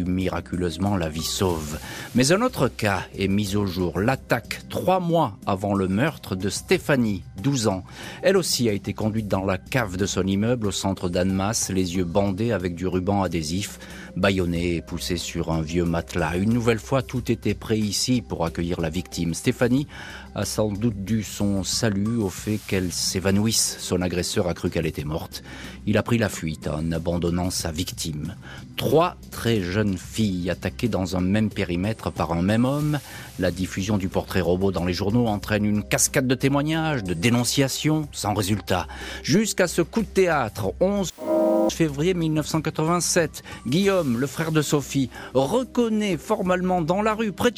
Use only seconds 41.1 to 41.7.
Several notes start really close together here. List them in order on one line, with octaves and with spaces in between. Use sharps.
D#3 C3 A2 G3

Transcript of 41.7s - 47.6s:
février 1987, Guillaume, le frère de Sophie, reconnaît formellement dans la rue, près de